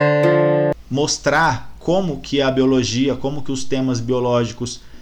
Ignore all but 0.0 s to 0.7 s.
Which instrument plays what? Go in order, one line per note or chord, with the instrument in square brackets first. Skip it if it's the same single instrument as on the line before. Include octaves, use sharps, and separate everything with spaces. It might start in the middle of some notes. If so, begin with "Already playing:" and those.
Already playing: [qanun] D3 C5
F3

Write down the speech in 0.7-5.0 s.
mostrar como que a biologia, como que os temas biológicos